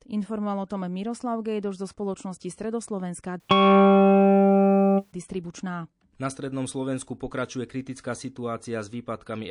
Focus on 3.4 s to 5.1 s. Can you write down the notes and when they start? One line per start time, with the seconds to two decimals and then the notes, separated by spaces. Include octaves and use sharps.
3.51 G3 C#6